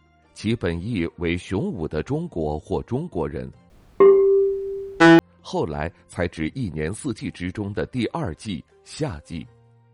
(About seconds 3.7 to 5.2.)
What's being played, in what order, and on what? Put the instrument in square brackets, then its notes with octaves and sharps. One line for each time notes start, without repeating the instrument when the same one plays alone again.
[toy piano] G4
[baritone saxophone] E3